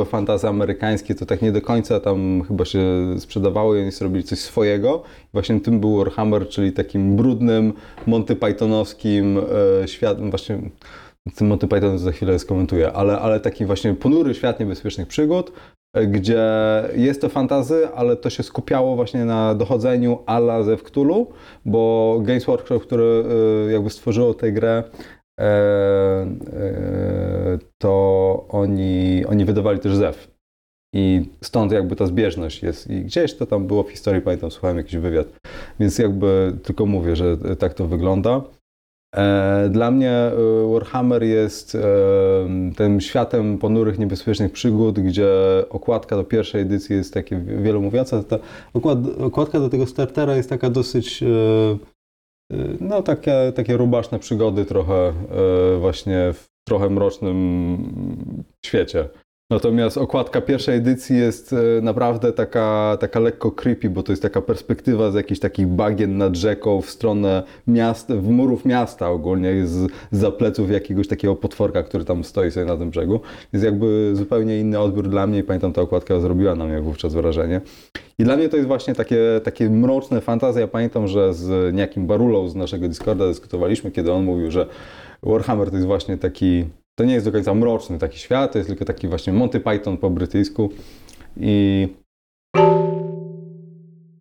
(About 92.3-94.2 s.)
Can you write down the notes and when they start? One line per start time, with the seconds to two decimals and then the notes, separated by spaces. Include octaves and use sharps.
92.54 E3 F#4 G4 D5 A5 A#5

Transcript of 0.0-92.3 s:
fantazy amerykańskie, to tak nie do końca tam chyba się sprzedawały i oni sobie robili coś swojego. Właśnie tym był Warhammer, czyli takim brudnym, Monty Pythonowskim e, światem, właśnie tym Monty Python za chwilę skomentuję, ale, ale taki właśnie ponury świat niebezpiecznych przygód, e, gdzie jest to fantazy, ale to się skupiało właśnie na dochodzeniu ala ze Cthulhu, bo Games Workshop, które e, jakby stworzyło tę grę, e, e, to oni, oni wydawali też ZEW. I stąd jakby ta zbieżność jest. I gdzieś to tam było w historii, pamiętam, słuchałem jakiś wywiad. Więc jakby tylko mówię, że tak to wygląda. E, Dla mnie e, Warhammer jest e, tym światem ponurych, niebezpiecznych przygód, gdzie okładka do pierwszej edycji jest takie wielomówiąca. Ta okład, okładka do tego startera jest taka dosyć, no takie, takie rubaszne przygody trochę właśnie w trochę mrocznym świecie. Natomiast okładka pierwszej edycji jest e, naprawdę taka, taka lekko creepy, bo to jest taka perspektywa z jakichś takich bagien nad rzeką w stronę miast, w murów miasta ogólnie, z, z pleców jakiegoś takiego potworka, który tam stoi sobie na tym brzegu. Jest jakby zupełnie inny odbiór dla mnie i pamiętam, ta okładka zrobiła na mnie wówczas wrażenie. I dla mnie to jest właśnie takie, takie mroczne fantazje. Ja pamiętam, że z niejakim Barulą z naszego Discorda dyskutowaliśmy, kiedy on mówił, że Warhammer to jest właśnie taki, to nie jest do końca mroczny taki świat, to jest tylko taki właśnie Monty Python po brytyjsku i